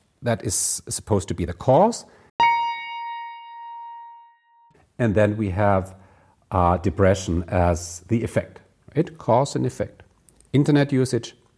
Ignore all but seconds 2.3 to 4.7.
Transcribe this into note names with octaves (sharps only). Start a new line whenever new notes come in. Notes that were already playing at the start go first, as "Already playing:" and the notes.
A#5 C#7